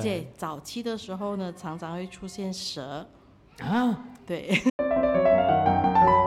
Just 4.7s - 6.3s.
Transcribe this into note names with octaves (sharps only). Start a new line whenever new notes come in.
C4 D5
E5
C4
D5
F#3 C#5
E5
F#2
F5
D#3 F#5
F#2 G5
F#2 G5
A5
F#3
B5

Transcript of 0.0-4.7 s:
而且早期的时候呢，常常会出现蛇。啊，对，